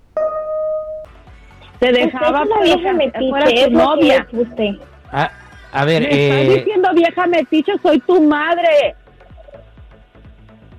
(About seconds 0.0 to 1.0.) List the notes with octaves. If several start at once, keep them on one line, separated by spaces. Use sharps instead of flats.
D#5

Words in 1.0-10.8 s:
Te dejaba una vieja metiche, es novia. usted. Ah, a ver, Me eh... estás diciendo vieja metiche, soy tu madre.